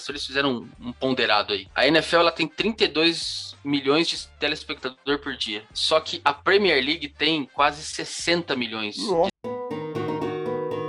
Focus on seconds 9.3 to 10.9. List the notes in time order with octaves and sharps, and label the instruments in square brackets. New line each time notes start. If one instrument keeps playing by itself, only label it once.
[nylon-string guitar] B3
D#3 D#4
D#3 F#4
D#4
D#3 F#4
B3
D#3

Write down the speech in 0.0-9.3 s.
Então eles fizeram um, um ponderado aí. A NFL ela tem 32 milhões de telespectador por dia. Só que a Premier League tem quase 60 milhões Nossa.